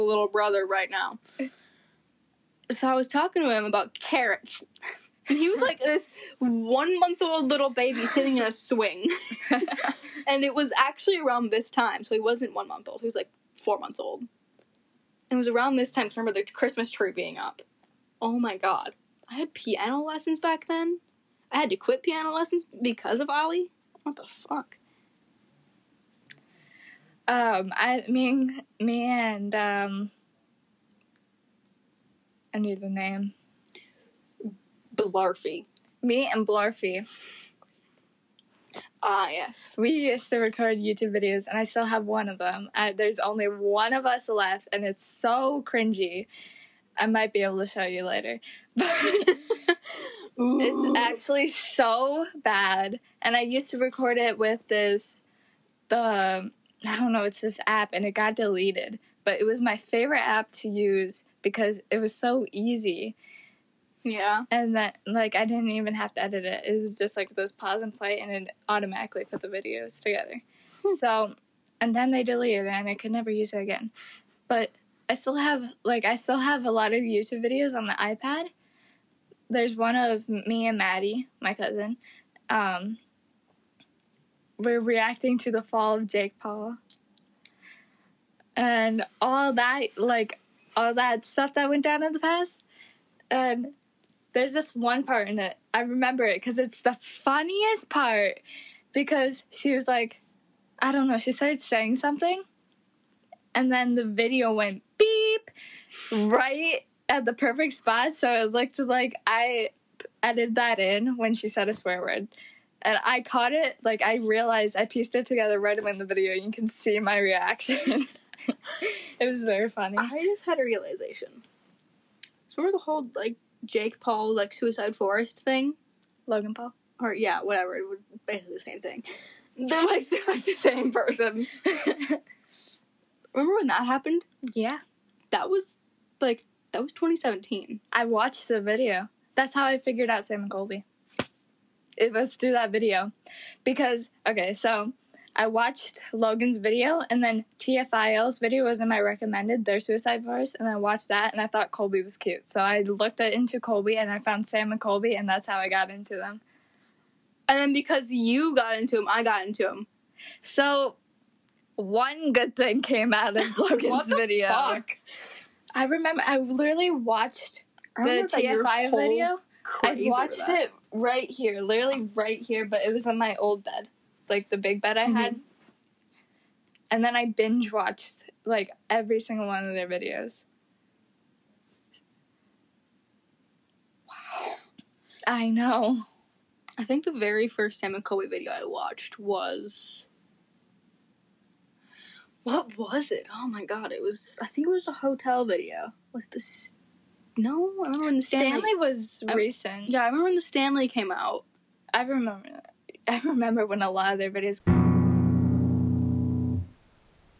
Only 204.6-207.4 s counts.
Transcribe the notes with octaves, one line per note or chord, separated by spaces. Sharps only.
F#2 B2 F3